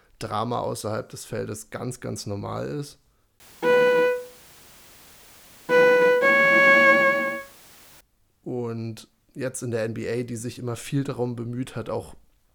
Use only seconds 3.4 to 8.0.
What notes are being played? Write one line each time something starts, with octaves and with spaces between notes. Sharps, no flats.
B4
B4
C#5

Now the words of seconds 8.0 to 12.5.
Und jetzt in der NBA, die sich immer viel darum bemüht hat, auch